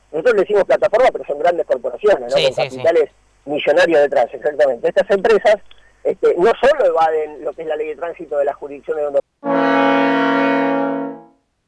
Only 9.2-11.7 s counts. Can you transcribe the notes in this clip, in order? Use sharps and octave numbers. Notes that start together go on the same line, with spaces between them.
E3 A#3 C#4